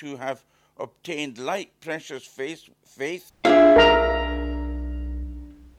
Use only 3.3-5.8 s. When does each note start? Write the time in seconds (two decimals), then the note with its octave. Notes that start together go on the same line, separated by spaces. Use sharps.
3.45 D4 F4 G#4 E5 F5
3.76 B1 A#4 A#5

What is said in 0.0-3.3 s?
who have obtained like precious faith, faith